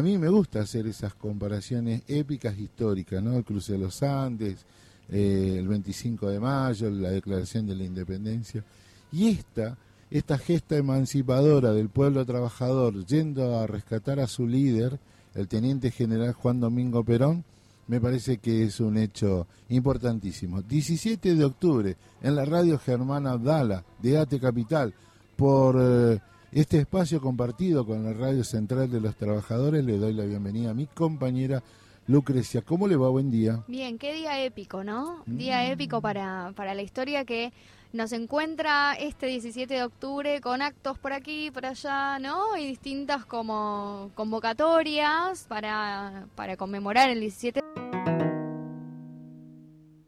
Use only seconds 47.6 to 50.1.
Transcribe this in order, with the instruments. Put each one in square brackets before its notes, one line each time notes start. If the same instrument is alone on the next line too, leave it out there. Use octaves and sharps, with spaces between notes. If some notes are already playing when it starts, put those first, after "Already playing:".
Already playing: [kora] D#4
B3
F#3
E3
D#3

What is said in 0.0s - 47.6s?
mí me gusta hacer esas comparaciones épicas históricas, ¿no? El cruce de los Andes, eh, el 25 de mayo, la declaración de la independencia y esta, esta gesta emancipadora del pueblo trabajador yendo a rescatar a su líder, el teniente general Juan Domingo Perón, me parece que es un hecho importantísimo. 17 de octubre, en la radio Germana Abdala de ATE Capital, por eh, este espacio compartido con la Radio Central de los Trabajadores, le doy la bienvenida a mi compañera Lucrecia. ¿Cómo le va? Buen día. Bien, qué día épico, ¿no? Día mm. épico para, para la historia que nos encuentra este 17 de octubre con actos por aquí, por allá, ¿no? Y distintas como convocatorias para, para conmemorar el 17